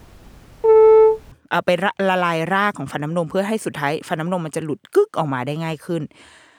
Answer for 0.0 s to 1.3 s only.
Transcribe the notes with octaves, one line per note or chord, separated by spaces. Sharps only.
A4